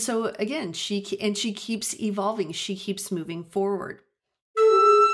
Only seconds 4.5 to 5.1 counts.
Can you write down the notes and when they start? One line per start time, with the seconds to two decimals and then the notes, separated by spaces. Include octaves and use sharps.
4.57 A4 E6
4.71 G4
4.81 G#4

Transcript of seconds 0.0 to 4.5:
so again, she, and she keeps evolving. She keeps moving forward.